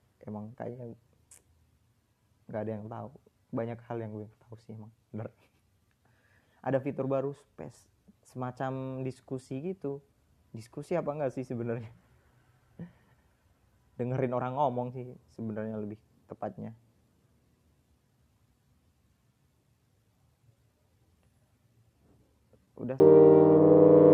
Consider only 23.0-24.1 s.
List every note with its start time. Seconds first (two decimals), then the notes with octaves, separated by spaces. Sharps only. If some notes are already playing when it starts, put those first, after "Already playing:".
Already playing: G2 D#3 G4 A#4
23.59 G#4 B4